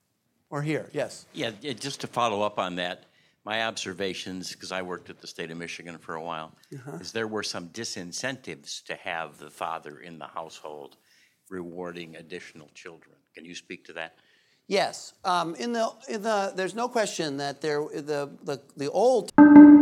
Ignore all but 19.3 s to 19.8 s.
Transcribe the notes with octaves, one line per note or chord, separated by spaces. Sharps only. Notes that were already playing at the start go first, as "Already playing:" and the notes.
D4
D4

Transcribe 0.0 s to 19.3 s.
Or here? Yes. Yeah, just to follow up on that my observations, because I worked at the state of Michigan for a while, uh-huh. is there were some disincentives to have the father in the household rewarding additional children. Can you speak to that? Yes, um, in the in the there's no question that there the the, the old